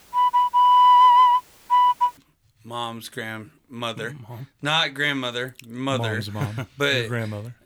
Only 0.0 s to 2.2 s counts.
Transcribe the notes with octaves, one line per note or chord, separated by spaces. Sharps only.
B5
B5
B5
B5
B5